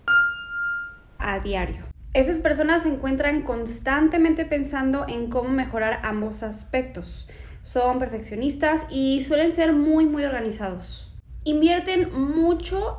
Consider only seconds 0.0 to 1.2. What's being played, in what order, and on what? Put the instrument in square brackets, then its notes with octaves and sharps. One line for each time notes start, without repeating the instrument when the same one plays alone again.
[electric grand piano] F6